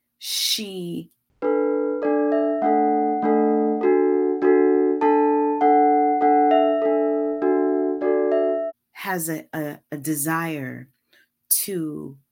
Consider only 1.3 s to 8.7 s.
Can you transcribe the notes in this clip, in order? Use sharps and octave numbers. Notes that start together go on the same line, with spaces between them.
D4 A4 B4
D4 A4 D5
E5
A3 D4 A4 F#5
A3 D4 A4
D4 F#4 A4
D4 F#4 A4
D4 A4 A5
D4 A4 F#5
D4 A4 F#5
E5
D4 A4
D4 F#4 A4
D4 F#4 A4 D5
E5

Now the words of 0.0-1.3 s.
she